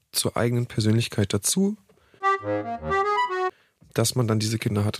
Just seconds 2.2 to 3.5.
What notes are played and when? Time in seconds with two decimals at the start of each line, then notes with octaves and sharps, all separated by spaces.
2.23 G4
2.42 G#2
2.63 A#3
2.77 D#2
2.90 G4
3.03 G#4
3.17 B5
3.29 F#4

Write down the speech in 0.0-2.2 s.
zur eigenen Persönlichkeit dazu,